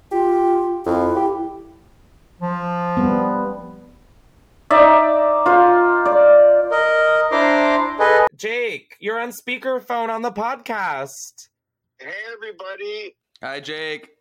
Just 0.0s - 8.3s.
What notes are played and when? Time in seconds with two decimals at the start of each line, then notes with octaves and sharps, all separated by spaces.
0.12 F4 G4
0.86 F2 E4
1.17 G4
2.41 F3
2.97 G3 B3
4.70 D#4 D5 E5
5.46 F4 C5
6.05 D5
6.71 A#4 D#5
7.32 D4 E4 C5 A#5 C6 D6
7.99 G#4 A4 B4 D#5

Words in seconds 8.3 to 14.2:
Jake, you're on speakerphone on the podcast. Hey, everybody. Hi, Jake.